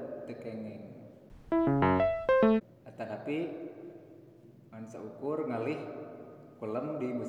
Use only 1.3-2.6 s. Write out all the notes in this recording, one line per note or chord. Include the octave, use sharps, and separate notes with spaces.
E4
C#3
F#2
E5
C5
A3